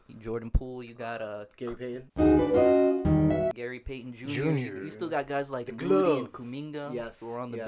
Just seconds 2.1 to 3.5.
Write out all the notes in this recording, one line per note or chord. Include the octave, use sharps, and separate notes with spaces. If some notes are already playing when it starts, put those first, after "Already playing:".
D2 D#3 D#4 F#4 G#4
D4 B4 D5
C#4 F4 F#4 C#5 D#5
E2 D#3 G3
F#4 E5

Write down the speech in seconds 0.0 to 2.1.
Jordan Poole. You got uh, Gary Payton.